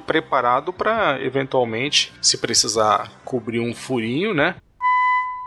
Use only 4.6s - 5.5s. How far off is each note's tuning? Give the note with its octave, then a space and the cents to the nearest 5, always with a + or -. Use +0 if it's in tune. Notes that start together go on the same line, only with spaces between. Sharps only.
B5 +25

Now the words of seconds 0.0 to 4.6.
preparado para eventualmente, se precisar cobrir um furinho, né?